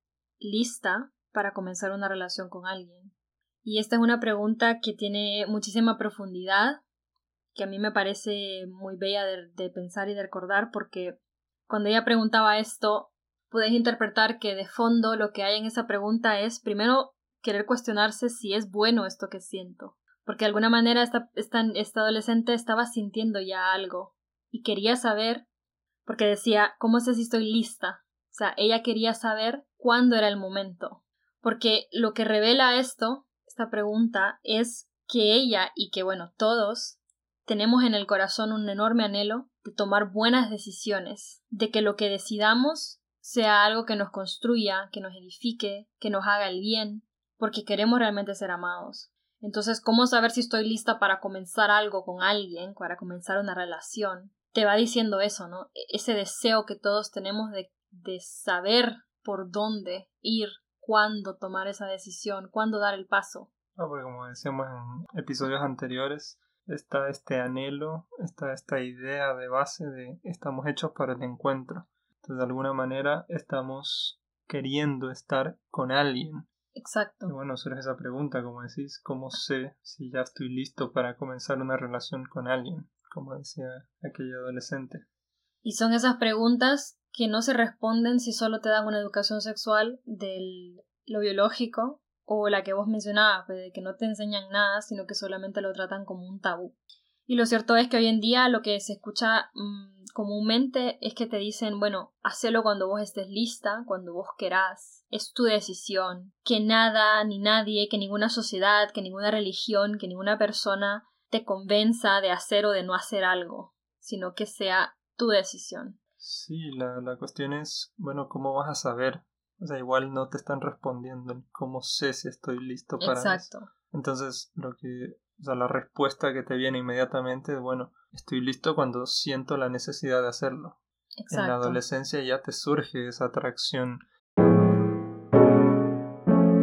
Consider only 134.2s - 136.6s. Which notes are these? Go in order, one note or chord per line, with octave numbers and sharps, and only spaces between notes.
A2 F3 G#3 B3
B2 G#3 C#4 F#4 A4
F3 A3 C#4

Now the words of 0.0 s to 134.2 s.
lista para comenzar una relación con alguien. Y esta es una pregunta que tiene muchísima profundidad, que a mí me parece muy bella de, pensar y de recordar, porque cuando ella preguntaba esto, puedes interpretar que de fondo lo que hay en esa pregunta es primero querer cuestionarse si es bueno esto que siento, porque de alguna manera esta, esta, esta adolescente estaba sintiendo ya algo y quería saber, porque decía, ¿cómo sé si estoy lista? O sea, ella quería saber cuándo era el momento, porque lo que revela esto, esta pregunta, es que ella y que, bueno, todos tenemos en el corazón un enorme anhelo de tomar buenas decisiones, de que lo que decidamos sea algo que nos construya, que nos edifique, que nos haga el bien, porque queremos realmente ser amados. Entonces, ¿cómo saber si estoy lista para comenzar algo con alguien, para comenzar una relación? Te va diciendo eso, ¿no? E-, ese deseo que todos tenemos de, de saber por dónde ir, cuándo tomar esa decisión, cuándo dar el paso. Ah, porque como decíamos en episodios anteriores, está este anhelo, está esta idea de base de estamos hechos para el encuentro. Entonces, de alguna manera, estamos queriendo estar con alguien. Exacto. Y bueno, surge esa pregunta, como decís, ¿cómo sé si ya estoy listo para comenzar una relación con alguien? Como decía aquella adolescente. Y son esas preguntas que no se responden si solo te dan una educación sexual de lo biológico o la que vos mencionabas, pues, de que no te enseñan nada, sino que solamente lo tratan como un tabú. Y lo cierto es que hoy en día lo que se escucha mm, comúnmente es que te dicen, bueno, hacelo cuando vos estés lista, cuando vos querás, es tu decisión, que nada ni nadie, que ninguna sociedad, que ninguna religión, que ninguna persona te convenza de hacer o de no hacer algo, sino que sea tu decisión. Sí, la, la cuestión es, bueno, ¿cómo vas a saber? O sea, igual no te están respondiendo cómo sé si estoy listo para Exacto. Entonces, lo que, o sea, la respuesta que te viene inmediatamente es, bueno, estoy listo cuando siento la necesidad de hacerlo. Exacto. En la adolescencia ya te surge esa atracción